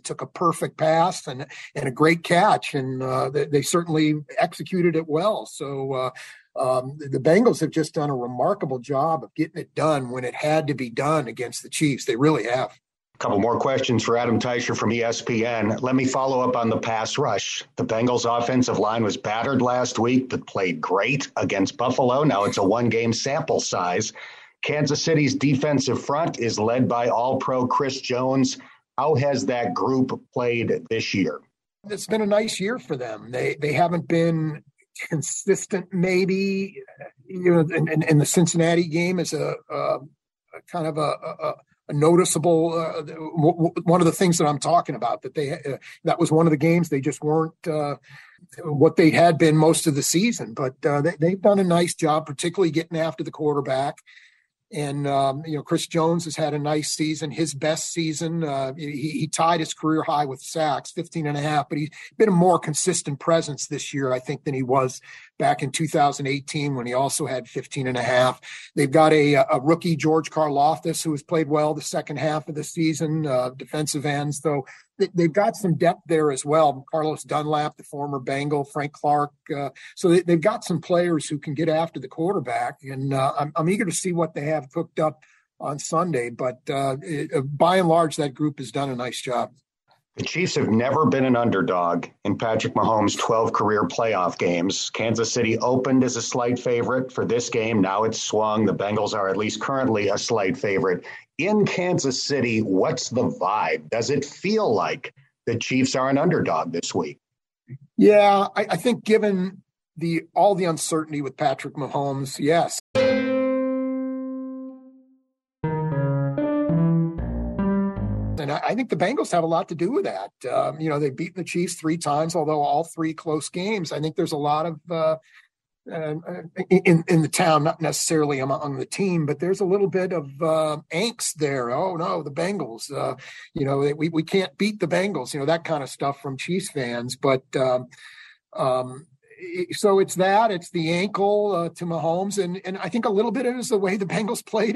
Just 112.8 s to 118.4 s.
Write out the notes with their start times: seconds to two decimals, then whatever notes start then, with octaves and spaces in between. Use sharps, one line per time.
112.95 C4 B4
115.64 D#3
115.92 C#3
116.38 D4
116.69 E3
117.18 A#1
117.59 G3
117.96 G#1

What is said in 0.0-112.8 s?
took a perfect pass and and a great catch, and uh, they, they, certainly executed it well. So. Uh, um, the Bengals have just done a remarkable job of getting it done when it had to be done against the Chiefs. They really have couple more questions for Adam Teicher from ESPN. Let me follow up on the pass rush. The Bengals' offensive line was battered last week, but played great against Buffalo. Now it's a one game sample size. Kansas City's defensive front is led by All Pro Chris Jones. How has that group played this year? It's been a nice year for them. They they haven't been consistent, maybe. You know, in and, the Cincinnati game is a, a kind of a, a noticeable uh, w- one of the things that I'm talking about that they uh, that was one of the games they just weren't uh, what they had been most of the season. But uh, they, they've done a nice job particularly getting after the quarterback and um, you know, Chris Jones has had a nice season, his best season. Uh, he, he, tied his career high with sacks, 15 and a half, but he's been a more consistent presence this year, I think, than he was back in 2018 when he also had 15 and a half. They've got a, a rookie, George Karlaftis, who has played well the second half of the season, uh, defensive ends, though they've got some depth there as well. Carlos Dunlap, the former Bengal, Frank Clark. Uh, so they, have got some players who can get after the quarterback, and uh, I'm, I'm, eager to see what they have cooked up on Sunday. But uh, it, uh, by and large, that group has done a nice job. The Chiefs have never been an underdog in Patrick Mahomes' 12 career playoff games. Kansas City opened as a slight favorite for this game. Now it's swung. The Bengals are at least currently a slight favorite in Kansas City, what's the vibe? Does it feel like the Chiefs are an underdog this week? Yeah, I, I think given the all the uncertainty with Patrick Mahomes, yes,